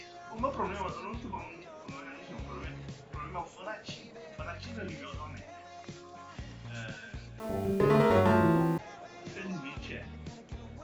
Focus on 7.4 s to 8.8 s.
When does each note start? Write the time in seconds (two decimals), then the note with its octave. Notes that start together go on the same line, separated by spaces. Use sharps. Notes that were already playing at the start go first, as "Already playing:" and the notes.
Already playing: A3
7.49 G2
7.65 G3
7.80 D3 G#3
7.90 A3
7.95 A#3 C4
8.10 G2 F#3
8.25 F3 A3
8.41 E3
8.55 C4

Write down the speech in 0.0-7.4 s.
o meu problema, eu não tenho problema com o problema, o problema é o fanatismo. O fanatismo religioso realmente. É,